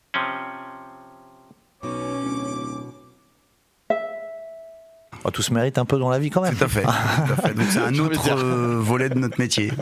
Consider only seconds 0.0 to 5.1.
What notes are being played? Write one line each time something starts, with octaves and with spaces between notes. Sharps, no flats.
C3 F3 C4 C#4
B1 B2 C#4 D6
D1
E5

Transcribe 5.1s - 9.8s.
Oh, tout se mérite un peu dans la vie quand même. Tout à fait. Tout à fait. Donc c'est un autre euh, volet de notre métier.